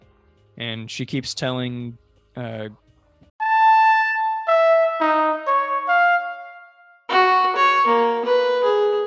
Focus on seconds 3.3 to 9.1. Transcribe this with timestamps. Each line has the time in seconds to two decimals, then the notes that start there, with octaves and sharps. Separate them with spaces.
3.41 A5
4.48 E5
5.01 D#4
5.47 C#5
5.88 F5
7.09 F#4
7.56 C#5
7.87 A#3
8.25 B4
8.64 G#4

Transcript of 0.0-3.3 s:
And she keeps telling uh